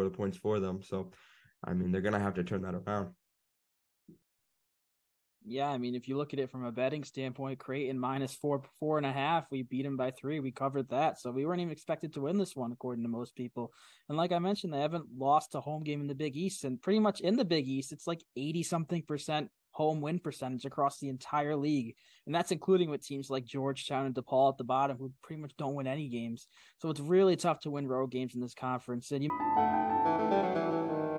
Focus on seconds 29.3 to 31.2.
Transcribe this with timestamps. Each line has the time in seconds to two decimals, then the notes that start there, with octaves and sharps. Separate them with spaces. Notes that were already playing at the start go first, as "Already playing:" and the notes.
Already playing: B5 D#6
29.40 A5
29.56 A3 F#5
29.73 G5
29.89 A5
30.05 E3
30.19 A3
30.31 G3
30.43 F#3
30.55 E3
30.71 E3
30.88 D#3